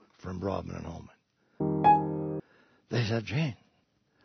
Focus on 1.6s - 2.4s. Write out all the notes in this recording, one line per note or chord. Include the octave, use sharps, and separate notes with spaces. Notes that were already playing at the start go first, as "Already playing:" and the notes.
Already playing: F2 D#3 G3
G#5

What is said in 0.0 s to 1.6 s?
from Broadman and Holman.